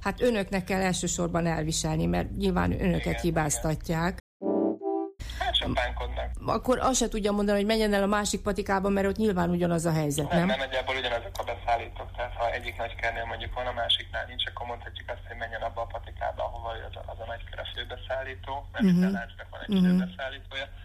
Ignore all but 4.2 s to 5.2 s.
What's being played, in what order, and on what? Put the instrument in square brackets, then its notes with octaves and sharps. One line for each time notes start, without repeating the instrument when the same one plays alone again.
[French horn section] A2 G3 G#3 A#3 D4 E4
E4 G4